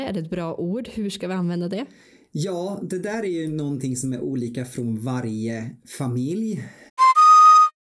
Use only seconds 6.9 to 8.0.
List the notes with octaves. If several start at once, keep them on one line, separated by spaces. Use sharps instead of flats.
C6
D#6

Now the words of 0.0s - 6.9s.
Är det ett bra ord? Hur ska vi använda det? Ja, det där är ju någonting som är olika från varje familj.